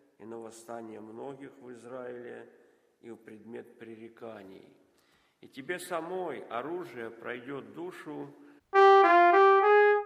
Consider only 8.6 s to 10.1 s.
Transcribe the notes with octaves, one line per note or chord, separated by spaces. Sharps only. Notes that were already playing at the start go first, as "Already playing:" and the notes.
G4
F4
G4
G#4